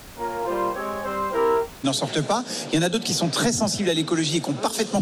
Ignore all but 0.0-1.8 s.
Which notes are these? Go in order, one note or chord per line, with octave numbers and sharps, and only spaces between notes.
A#3 C#4 F4 A#4
G3 A#3 F4 C5
G#3 C4 G4 C#5
G3 C4 G4 C5
C4 E4 G4 A#4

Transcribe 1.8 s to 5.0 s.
n'en sortent pas. Il y en a d'autres qui sont très sensibles à l'écologie et qui ont parfaitement